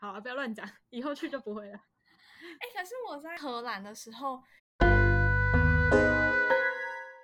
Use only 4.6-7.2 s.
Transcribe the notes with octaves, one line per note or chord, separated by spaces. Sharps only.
G1 F4 B4
D#2 B3
B3 D#4 G#4 C5 D#5
C5 A#5 G#6 B6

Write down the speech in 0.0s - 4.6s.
好啊，不要乱讲，以后去就不会了。哎、欸，可是我在荷兰的时候